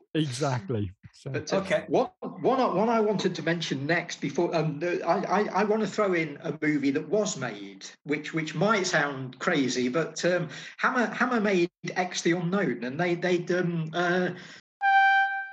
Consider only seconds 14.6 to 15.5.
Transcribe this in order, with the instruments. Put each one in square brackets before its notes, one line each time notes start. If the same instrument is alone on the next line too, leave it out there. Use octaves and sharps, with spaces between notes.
[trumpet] G5